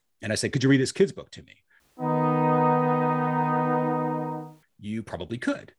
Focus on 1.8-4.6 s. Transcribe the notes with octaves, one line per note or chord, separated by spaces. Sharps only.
D#3 B3 D#4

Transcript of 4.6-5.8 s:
You probably could.